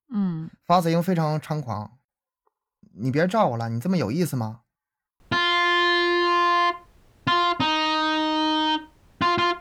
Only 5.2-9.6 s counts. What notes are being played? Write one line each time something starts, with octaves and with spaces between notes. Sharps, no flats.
F4
F4
D#4
F4
F4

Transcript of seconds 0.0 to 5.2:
嗯发子英非常猖狂，你别照我了，你这么有意思吗？